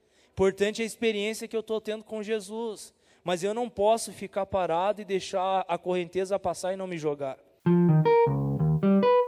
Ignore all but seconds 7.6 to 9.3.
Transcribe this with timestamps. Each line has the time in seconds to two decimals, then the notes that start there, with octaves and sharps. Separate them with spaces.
7.66 F3
7.89 D#3
8.05 A#4
8.26 C#2
8.59 D#2
8.83 G3
9.03 B4